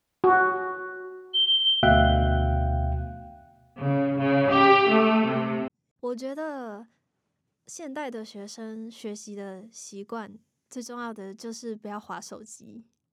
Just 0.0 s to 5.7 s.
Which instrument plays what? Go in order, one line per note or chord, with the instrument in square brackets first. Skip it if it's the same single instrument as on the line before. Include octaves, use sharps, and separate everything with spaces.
[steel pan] F#4
[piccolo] G7
[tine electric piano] D2 B2 E5 F5 G5 F#6
[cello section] C#3
C#3
G4
A3
C3